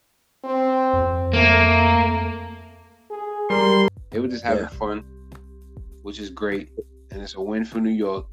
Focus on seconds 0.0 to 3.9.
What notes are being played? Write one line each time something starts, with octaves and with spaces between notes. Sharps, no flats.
C4
F2
A3 A#3
G#4
G3 A#4 C6